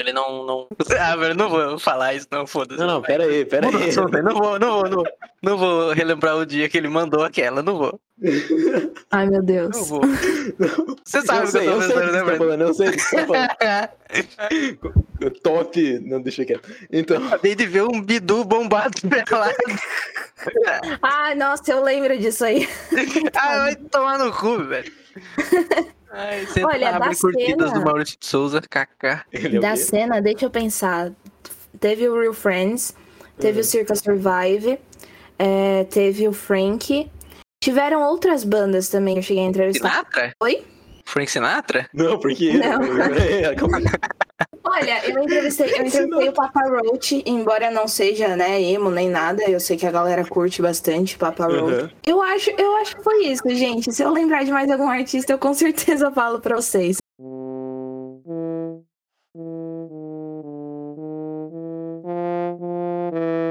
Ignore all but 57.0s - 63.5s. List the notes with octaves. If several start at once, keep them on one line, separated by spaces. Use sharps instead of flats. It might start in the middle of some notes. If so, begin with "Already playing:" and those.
C3
E3
E3
D#3
D3
D#3
E3
F3
F3
E3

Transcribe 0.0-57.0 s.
Ele não. não... Ah, velho, não vou falar isso, não, foda-se. Não, não, pera aí, pera aí. aí, Não vou, não vou, não vou. Não vou relembrar o dia que ele mandou aquela, não vou. Ai, meu Deus. vou. Você sabe eu o sei, eu eu tô sei o que né, tá Breno? falando, eu sei o que você tá falando. Top. Não, deixa quieto. Então, Acabei de ver um bidu bombado pelado. Ah, nossa, eu lembro disso aí. ah, vai tomar no cu, velho. Ai, senta Olha, da cena- do Maurício de Souza, ele é da cena, deixa eu pensar. Teve o Real Friends, teve o Circa Survive, é, teve o Frank. Tiveram outras bandas também que eu cheguei a entrevistar. Sinatra? Oi? Frank Sinatra? Não, porque. Não. É, calma aí. Olha, eu entrevistei, eu entrevistei o Papa Roach, embora não seja, né, emo nem nada, eu sei que a galera curte bastante Papa Roach. Uhum. Eu acho, eu acho que foi isso, gente. Se eu lembrar de mais algum artista, eu com certeza falo pra vocês.